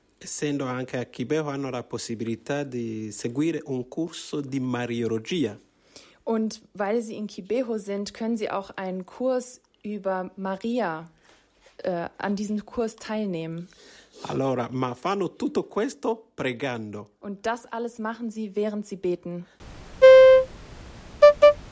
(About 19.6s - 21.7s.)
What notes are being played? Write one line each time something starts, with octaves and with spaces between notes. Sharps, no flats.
C5
D5
D5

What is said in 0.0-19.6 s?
Essendo anche a Kibeho, hanno la possibilità di seguire un corso di Mariologia. Und weil sie in Kibeho sind, können sie auch einen Kurs über Maria äh, an diesem Kurs teilnehmen. Allora, ma fanno tutto questo pregando. Und das alles machen sie, während sie beten.